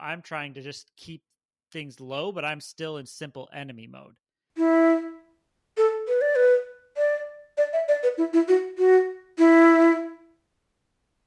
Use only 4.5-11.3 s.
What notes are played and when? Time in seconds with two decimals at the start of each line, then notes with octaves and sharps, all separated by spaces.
4.57 E4
5.77 A4
6.08 B4
6.21 D5
6.36 B4
6.97 D5
7.58 D5
7.73 E5
7.88 D5
8.03 B4
8.18 E4
8.33 E4
8.48 F#4
8.78 F#4
9.38 E4